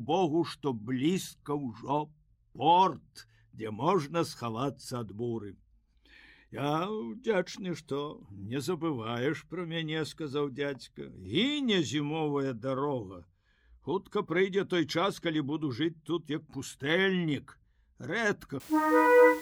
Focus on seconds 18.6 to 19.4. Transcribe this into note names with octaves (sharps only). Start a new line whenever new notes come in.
D#4
B4
D#4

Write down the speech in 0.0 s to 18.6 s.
Богу, што блізка ўжо порт, дзе можна схавацца ад буры. Я удзячны, што не забываеш пра мяне, сказаў дядзька, і не зімовая дарога. Хутка прыйдзе той час, калі буду жыць тут як пустэльнік, рэдка